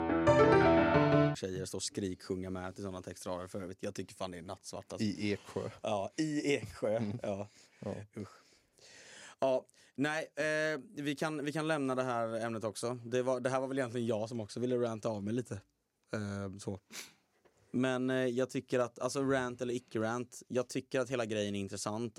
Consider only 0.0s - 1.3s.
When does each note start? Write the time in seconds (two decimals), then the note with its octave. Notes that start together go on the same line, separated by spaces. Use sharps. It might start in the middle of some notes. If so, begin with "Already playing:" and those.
Already playing: E2
0.09 E3
0.27 C3 D5
0.39 E3 A4
0.52 G4
0.60 E2 E4
0.77 G2
0.94 D3
1.12 D3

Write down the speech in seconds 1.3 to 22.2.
tjejer stå och skriksjunga med till sådana textrader för övrigt. Jag tycker fan det är nattsvart alltså. I Eksjö. Ja, i Eksjö. Ja. Ja. Usch. Ja, nej, eh, vi, kan, vi kan lämna det här ämnet också. Det, var, det här var väl egentligen jag som också ville ranta av mig lite. Eh, så. Men eh, jag tycker att, alltså rant eller icke-rant, jag tycker att hela grejen är intressant